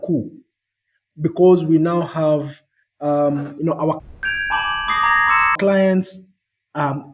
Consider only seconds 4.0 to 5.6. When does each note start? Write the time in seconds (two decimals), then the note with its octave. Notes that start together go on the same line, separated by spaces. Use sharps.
4.23 G6 G#6 D7 F7
4.50 G#5 A5 B5 D6 G6 F#7
4.88 B5 D6 D#6 A#6 C7
5.03 A#5 G#6 A#6
5.27 B5 C6 D6 E6 C#7 E7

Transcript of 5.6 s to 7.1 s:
clients um,